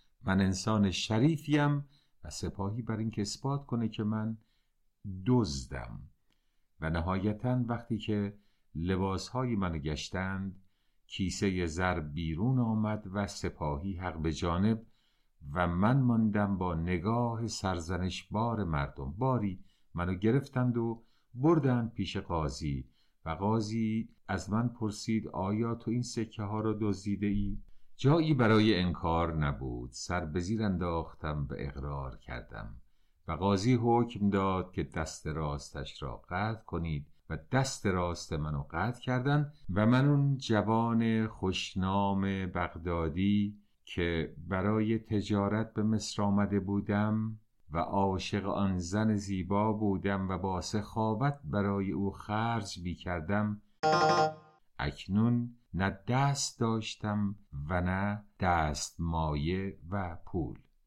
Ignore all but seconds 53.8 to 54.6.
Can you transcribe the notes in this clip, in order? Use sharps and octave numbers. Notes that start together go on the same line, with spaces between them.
D#3
F3
D#3
F3
D#3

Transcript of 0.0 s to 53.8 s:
من انسان شریفیم و سپاهی بر اینکه اثبات کنه که من دزدم. و نهایتا وقتی که لباسهایی منو گشتند کیسه زر بیرون آمد و سپاهی حق به جانب و من ماندم با نگاه سرزنش بار مردم. باری منو گرفتند و بردند پیش قاضی. و قاضی از من پرسید آیا تو این سکه ها را دزدیده ای؟ جایی برای انکار نبود سر به زیر انداختم و اقرار کردم و قاضی حکم داد که دست راستش را قطع کنید و دست راست منو قطع کردن و من اون جوان خوشنام بغدادی که برای تجارت به مصر آمده بودم و عاشق آن زن زیبا بودم و با سخاوت برای او خرج می کردم